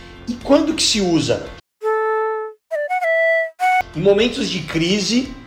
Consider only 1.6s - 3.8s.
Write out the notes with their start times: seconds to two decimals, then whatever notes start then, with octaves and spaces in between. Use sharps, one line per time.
1.82 A4
2.71 E5
2.75 D5
2.89 F#5
3.01 F#5
3.04 E5
3.60 F#5